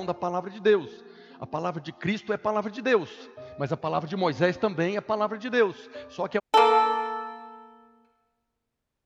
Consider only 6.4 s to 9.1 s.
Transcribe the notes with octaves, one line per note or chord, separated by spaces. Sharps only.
A#3 A4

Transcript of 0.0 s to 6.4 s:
da palavra de Deus. A palavra de Cristo é palavra de Deus, mas a palavra de Moisés também é palavra de Deus. Só que é